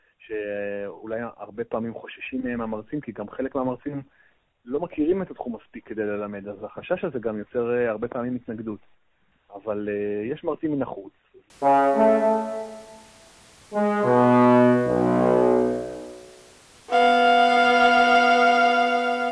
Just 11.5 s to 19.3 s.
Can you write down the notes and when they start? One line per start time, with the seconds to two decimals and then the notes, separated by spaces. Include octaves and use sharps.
11.63 C#3
11.96 A3
13.73 G#3
14.04 B2
14.87 B1
16.91 B3 F5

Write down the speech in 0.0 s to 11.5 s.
שאולי הרבה פעמים חוששים מהם המרצים, כי גם חלק מהמרצים לא מכירים את התחום מספיק כדי ללמד, אז החשש הזה גם יוצר אה, הרבה פעמים התנגדות. אבל uh, יש מרצים מן החוץ,